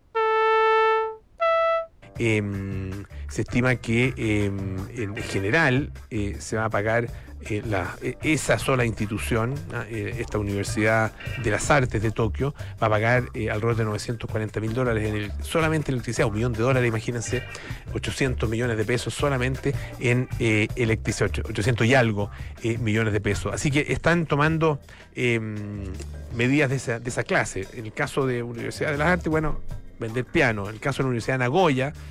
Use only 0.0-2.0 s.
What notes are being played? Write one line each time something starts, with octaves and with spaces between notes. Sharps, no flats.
A4
E5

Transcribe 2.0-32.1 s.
Em, se estima que em, en general se va a pagar eh, la, e, esa sola institución, ah, eh, esta Universidad de las Artes de Tokio, va a pagar alrededor de 940 mil dólares en el, solamente en electricidad, un millón de dólares, imagínense, 800 millones de pesos solamente en electricidad, 800 y algo millones de pesos. Así que están tomando em, medidas de esa, de esa clase. En el caso de Universidad de las Artes, bueno, vender piano. En el caso de la Universidad de Nagoya,